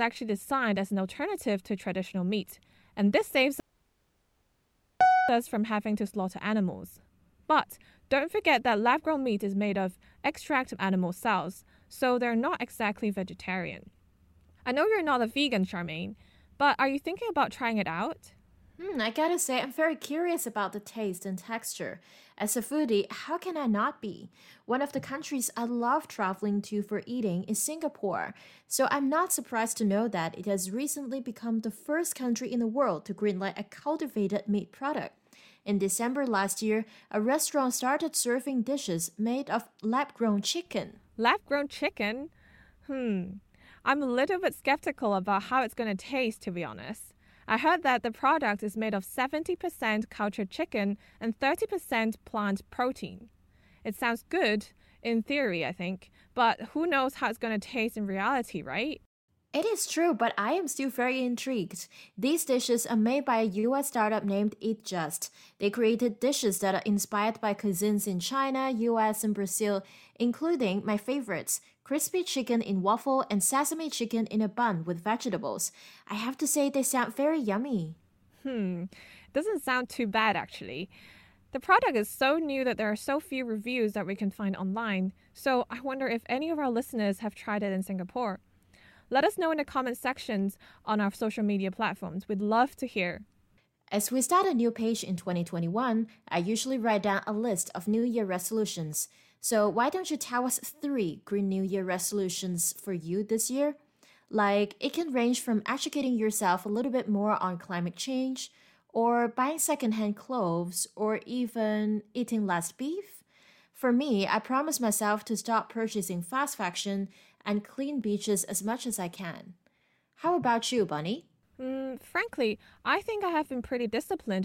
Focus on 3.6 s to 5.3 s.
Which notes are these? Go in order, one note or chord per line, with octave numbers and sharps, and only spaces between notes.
F#5